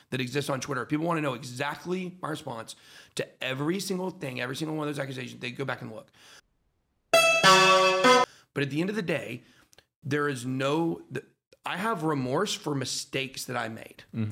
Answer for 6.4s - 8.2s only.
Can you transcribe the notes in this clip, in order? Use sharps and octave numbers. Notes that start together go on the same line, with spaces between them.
E5
F#3
B3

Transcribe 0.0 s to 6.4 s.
that exists on Twitter. People want to know exactly my response to every single thing, every single one of those accusations. They go back and look.